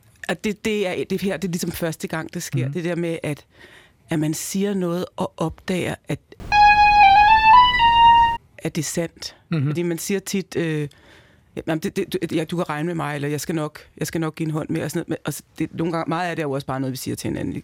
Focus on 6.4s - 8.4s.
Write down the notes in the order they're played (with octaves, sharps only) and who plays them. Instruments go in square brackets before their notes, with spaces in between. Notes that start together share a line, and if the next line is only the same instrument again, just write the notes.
[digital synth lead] G#5
G5
G#5
A5
B5
B5
A#5